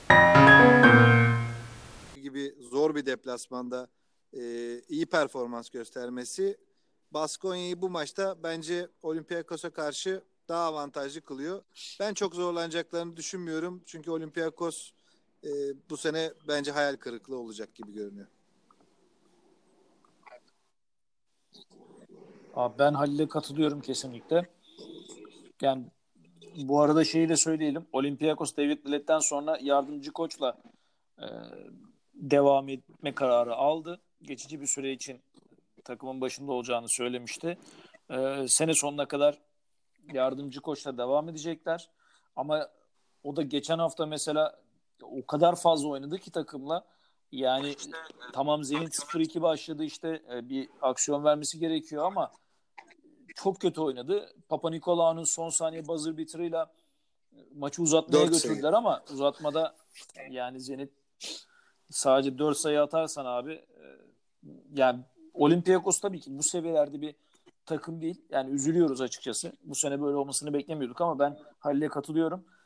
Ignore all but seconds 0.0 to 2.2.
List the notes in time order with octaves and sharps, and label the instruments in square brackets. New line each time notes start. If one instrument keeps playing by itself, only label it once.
[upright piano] F2 A#6
C#3
G#6
B3
A#2 G6